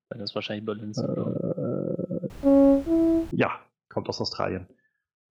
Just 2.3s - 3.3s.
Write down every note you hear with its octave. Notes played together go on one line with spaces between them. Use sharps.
C#4
E4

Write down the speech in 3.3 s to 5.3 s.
Äh, ja, kommt aus Australien.